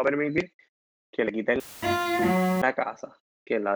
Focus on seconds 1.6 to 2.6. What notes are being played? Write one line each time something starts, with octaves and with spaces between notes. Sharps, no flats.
F4
F#3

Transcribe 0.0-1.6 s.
permitir que le quiten